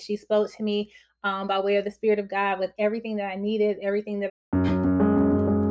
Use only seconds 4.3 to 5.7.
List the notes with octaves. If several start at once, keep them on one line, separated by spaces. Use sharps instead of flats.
F#2
F#2
F#2
G#3
F#2
F#2
G#3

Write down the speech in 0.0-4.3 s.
She spoke to me um, by way of the Spirit of God with everything that I needed, everything that